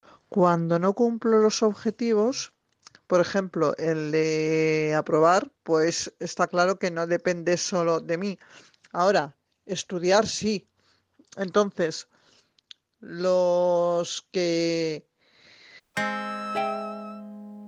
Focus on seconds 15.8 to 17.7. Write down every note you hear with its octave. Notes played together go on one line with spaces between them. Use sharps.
G#3 C4 E6
G#4 E5 G5